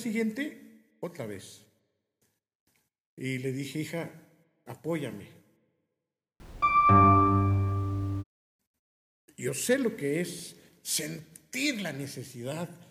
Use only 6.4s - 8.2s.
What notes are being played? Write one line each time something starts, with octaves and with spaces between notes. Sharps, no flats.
D6
G2